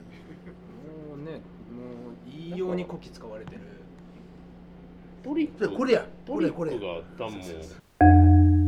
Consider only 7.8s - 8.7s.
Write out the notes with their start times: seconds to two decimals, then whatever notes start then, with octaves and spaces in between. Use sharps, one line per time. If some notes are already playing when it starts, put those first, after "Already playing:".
8.01 F2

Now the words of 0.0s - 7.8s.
うねもういいようにこき使われてる。トリッ画じゃあこれや。トリッこれ。これクがあったん。も